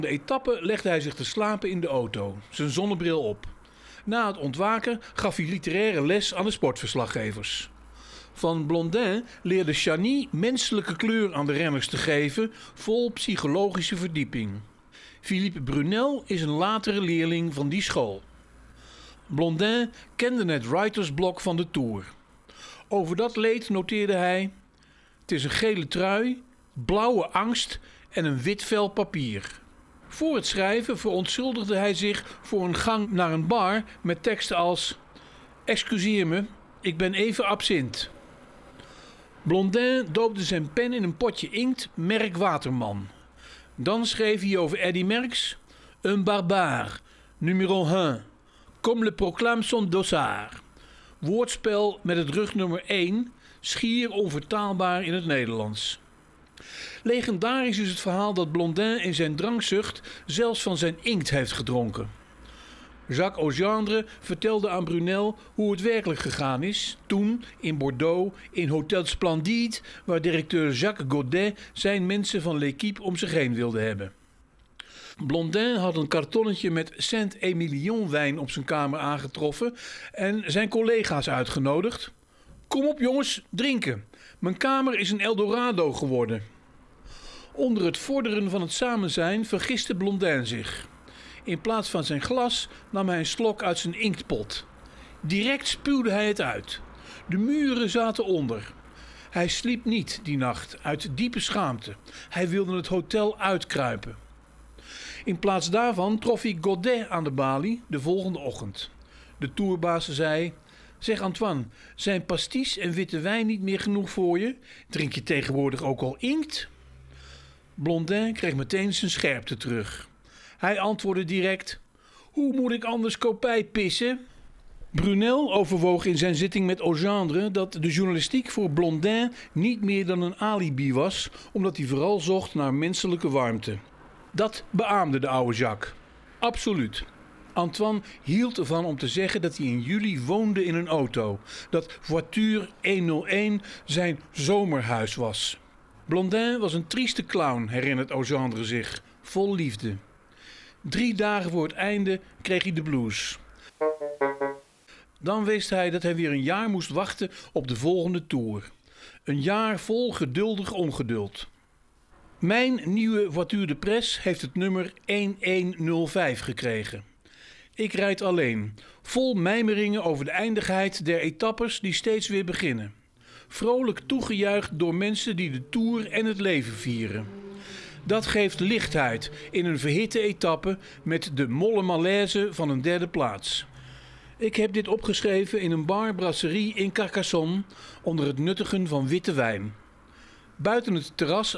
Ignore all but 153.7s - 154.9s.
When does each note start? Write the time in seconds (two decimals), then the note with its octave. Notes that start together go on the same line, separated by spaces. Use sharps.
153.81 D#3
154.01 D3
154.21 C#3
154.40 C#3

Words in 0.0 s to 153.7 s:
de etappe legde hij zich te slapen in de auto, zijn zonnebril op. Na het ontwaken gaf hij literaire les aan de sportverslaggevers. Van Blondin leerde Chany menselijke kleur aan de renners te geven, vol psychologische verdieping. Philippe Brunel is een latere leerling van die school. Blondin kende het writersblok van de Tour. Over dat leed noteerde hij: Het is een gele trui, blauwe angst en een wit vel papier. Voor het schrijven verontschuldigde hij zich voor een gang naar een bar met teksten als: Excuseer me, ik ben even absint. Blondin doopte zijn pen in een potje inkt, merk Waterman. Dan schreef hij over Eddy Merckx: Un barbare, numéro 1, comme le proclame son dossard. Woordspel met het rugnummer 1, schier onvertaalbaar in het Nederlands. Legendarisch is het verhaal dat Blondin in zijn drankzucht zelfs van zijn inkt heeft gedronken. Jacques Augendre vertelde aan Brunel hoe het werkelijk gegaan is toen in Bordeaux in Hotel Splendide, waar directeur Jacques Godet zijn mensen van L'Equipe om zich heen wilde hebben. Blondin had een kartonnetje met Saint-Emilion wijn op zijn kamer aangetroffen en zijn collega's uitgenodigd. Kom op jongens, drinken. Mijn kamer is een Eldorado geworden. Onder het vorderen van het samen zijn vergiste Blondin zich. In plaats van zijn glas nam hij een slok uit zijn inktpot. Direct spuwde hij het uit. De muren zaten onder. Hij sliep niet die nacht, uit diepe schaamte. Hij wilde het hotel uitkruipen. In plaats daarvan trof hij Godet aan de balie de volgende ochtend. De tourbaas zei: Zeg Antoine, zijn pasties en witte wijn niet meer genoeg voor je? Drink je tegenwoordig ook al inkt? Blondin kreeg meteen zijn scherpte terug. Hij antwoordde direct: Hoe moet ik anders kopij pissen? Brunel overwoog in zijn zitting met Augendre dat de journalistiek voor Blondin niet meer dan een alibi was, omdat hij vooral zocht naar menselijke warmte. Dat beaamde de oude Jacques. Absoluut. Antoine hield ervan om te zeggen dat hij in juli woonde in een auto. Dat voiture 101 zijn zomerhuis was. Blondin was een trieste clown, herinnert Augendre zich, vol liefde. Drie dagen voor het einde kreeg hij de blues.